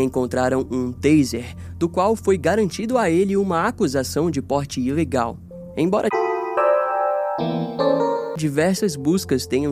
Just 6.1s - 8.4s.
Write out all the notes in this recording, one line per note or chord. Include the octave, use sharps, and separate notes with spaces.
F4 F#4 A4 G5 B5 D#6
C5 D5 G5 G#5 A#5 E6
E3 A#3 B3 E4
C#4 A4 C5 D5
A#4